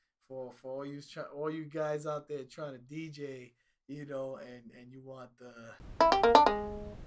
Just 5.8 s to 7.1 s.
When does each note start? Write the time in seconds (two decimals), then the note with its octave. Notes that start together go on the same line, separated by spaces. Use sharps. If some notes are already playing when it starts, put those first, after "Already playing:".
6.01 E4
6.12 G4
6.23 A#3
6.35 D4
6.46 G#3